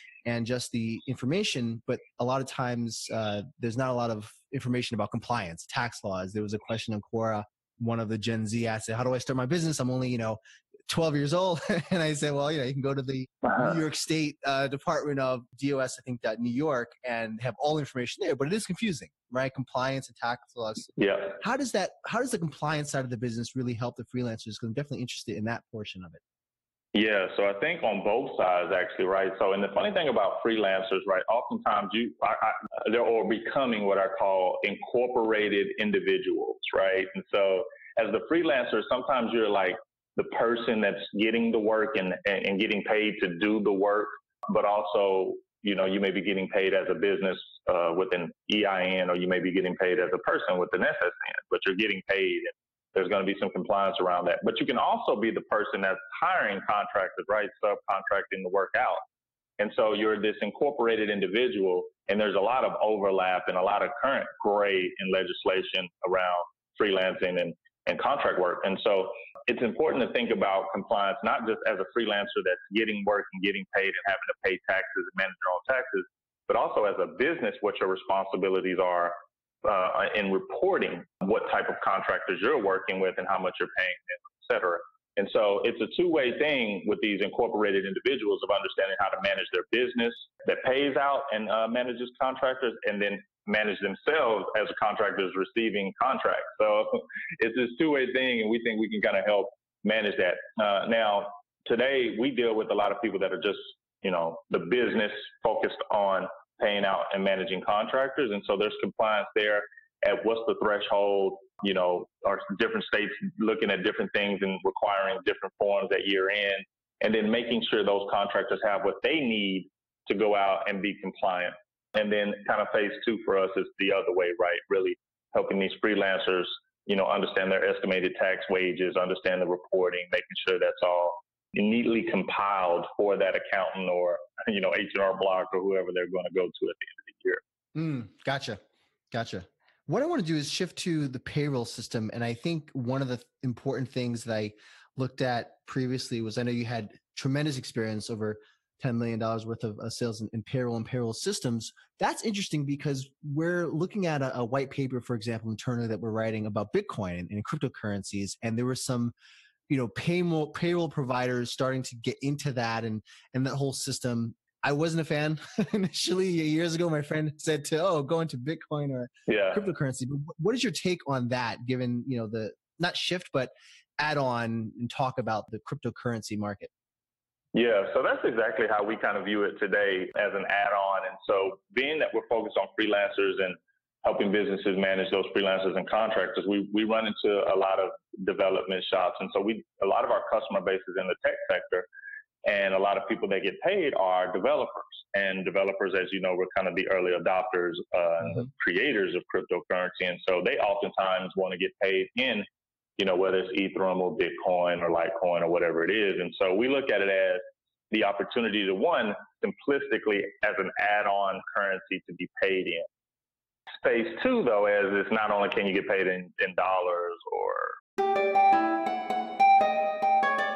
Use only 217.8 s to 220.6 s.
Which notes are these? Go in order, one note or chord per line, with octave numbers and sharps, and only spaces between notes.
G4
D5
G5
E4
F#5
F#5
G5
D#5
G5
C#5
D5